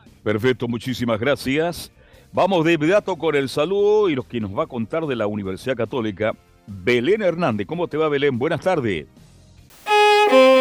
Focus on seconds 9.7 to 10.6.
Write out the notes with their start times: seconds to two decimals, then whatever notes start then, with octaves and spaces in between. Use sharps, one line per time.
9.87 G#4
10.29 C4